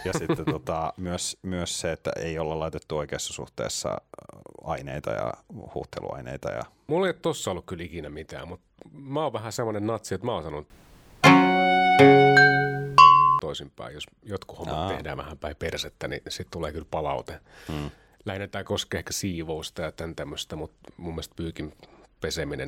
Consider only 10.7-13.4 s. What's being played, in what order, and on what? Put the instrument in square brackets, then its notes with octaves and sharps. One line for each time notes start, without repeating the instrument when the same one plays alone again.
[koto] F#3 C#4 F4 [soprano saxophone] F#5
[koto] C#3
[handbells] G6
C6 C#6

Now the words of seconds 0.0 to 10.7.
ja sitten tota, myös, myös se, että ei olla laitettu oikeassa suhteessa aineita ja huuhteluaineita. Ja... Mulla ei tossa ollut kyllä ikinä mitään, mutta mä oon vähän semmoinen natsi, että mä oon sanonut